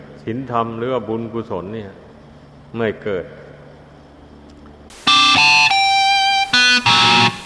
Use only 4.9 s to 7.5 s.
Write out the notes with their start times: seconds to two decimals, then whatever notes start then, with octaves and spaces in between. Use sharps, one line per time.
5.07 C4 D4
5.37 F#5 A5
5.71 G5
6.54 B3
6.86 A#2 F#3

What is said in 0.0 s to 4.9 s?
ศีลธรรมหรือว่าบุญกุศลเนี่ยไม่เกิด